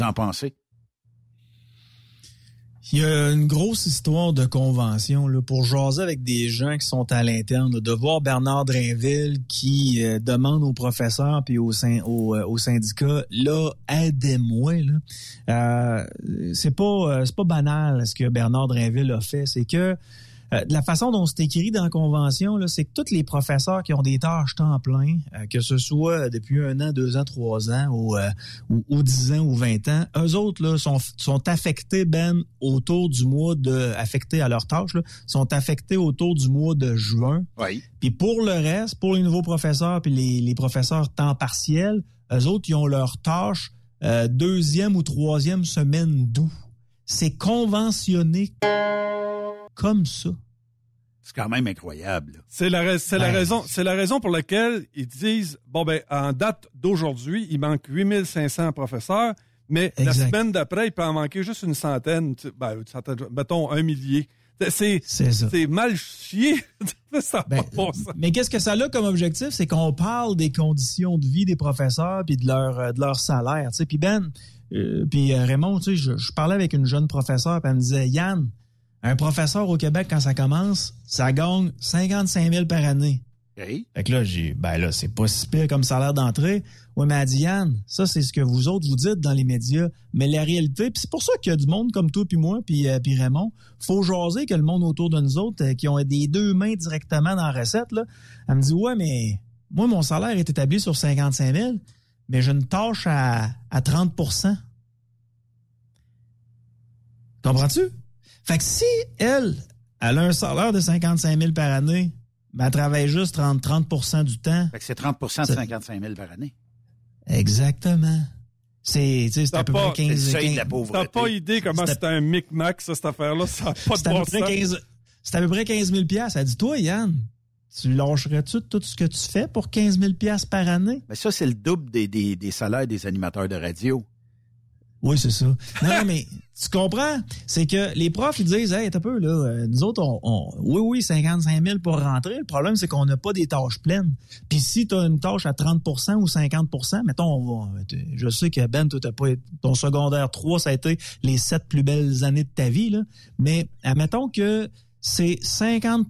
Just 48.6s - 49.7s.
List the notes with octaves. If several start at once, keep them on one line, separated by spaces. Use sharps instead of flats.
G#3